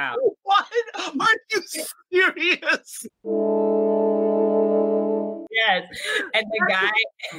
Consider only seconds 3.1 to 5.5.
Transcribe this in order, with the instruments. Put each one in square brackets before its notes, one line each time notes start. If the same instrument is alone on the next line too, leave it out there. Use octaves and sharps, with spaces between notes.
[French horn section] G#3 D4 E4 A4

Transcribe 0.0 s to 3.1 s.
out. what are you serious?